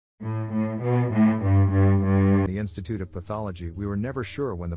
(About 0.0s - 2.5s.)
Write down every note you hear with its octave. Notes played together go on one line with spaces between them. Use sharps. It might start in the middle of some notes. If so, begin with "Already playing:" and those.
A2
A2
B2
A2
G2
G2
G2